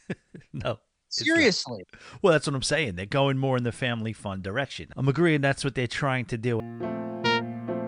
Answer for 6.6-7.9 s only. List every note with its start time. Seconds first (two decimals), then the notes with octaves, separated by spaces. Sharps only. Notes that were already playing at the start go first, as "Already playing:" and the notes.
Already playing: A#2
6.80 F3 A3 C4
7.24 A#2 A#4
7.68 F3 A3 C4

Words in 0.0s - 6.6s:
no. Seriously. Well, that's what I'm saying. They're going more in the family fun direction. I'm agreeing that's what they're trying to do.